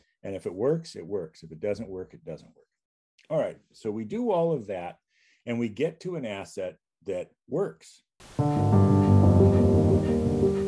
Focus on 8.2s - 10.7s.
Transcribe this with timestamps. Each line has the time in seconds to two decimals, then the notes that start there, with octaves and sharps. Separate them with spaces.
8.39 D3
8.56 G#1
8.73 G2
8.89 D3
9.07 G1
9.23 F2
9.40 G3
9.57 D#2
9.74 D#3
9.91 G3
10.08 D#2
10.26 D3
10.43 G3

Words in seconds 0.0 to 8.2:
And if it works, it works. If it doesn't work, it doesn't work. All right. So we do all of that and we get to an asset that works.